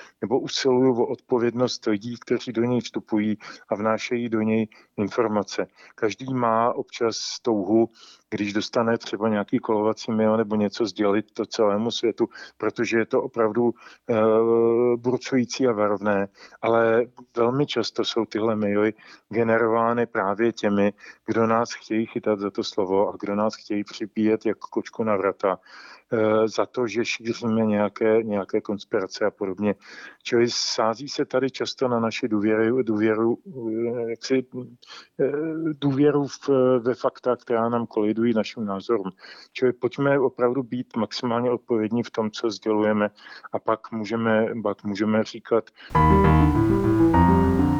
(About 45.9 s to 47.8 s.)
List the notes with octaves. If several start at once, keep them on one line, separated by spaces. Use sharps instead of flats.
D#2 B5
G3
D#2
D3
A2
G3
A2
E3
F2 A#5
G3
F2
D3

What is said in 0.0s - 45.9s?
nebo usiluju o odpovědnost lidí, kteří do něj vstupují a vnášejí do něj informace. Každý má občas touhu když dostane třeba nějaký kolovací mail nebo něco sdělit to celému světu, protože je to opravdu uh, burcující a varovné, ale velmi často jsou tyhle maily generovány právě těmi, kdo nás chtějí chytat za to slovo a kdo nás chtějí připíjet jako kočku na vrata Eh, za to, že šíříme nějaké, nějaké konspirace a podobně. Čili sází se tady často na naši důvěru, důvěru, eh, jaksi, eh, důvěru v, ve fakta, která nám kolidují našim názorům. Čili pojďme opravdu být maximálně odpovědní v tom, co sdělujeme a pak můžeme, pak můžeme říkat,